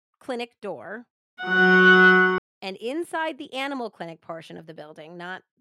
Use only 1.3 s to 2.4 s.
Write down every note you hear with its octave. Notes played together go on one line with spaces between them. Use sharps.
F#3 F#5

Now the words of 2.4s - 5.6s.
and inside the animal clinic portion of the building, not